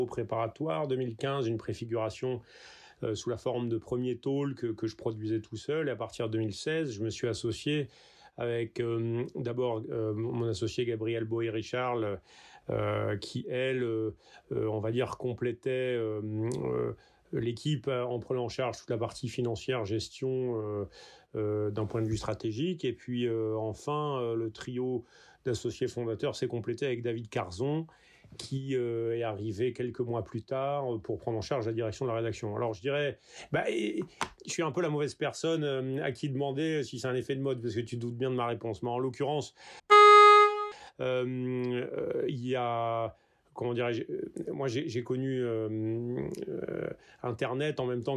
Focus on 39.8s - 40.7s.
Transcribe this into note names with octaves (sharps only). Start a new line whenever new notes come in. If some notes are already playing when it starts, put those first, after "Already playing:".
G#4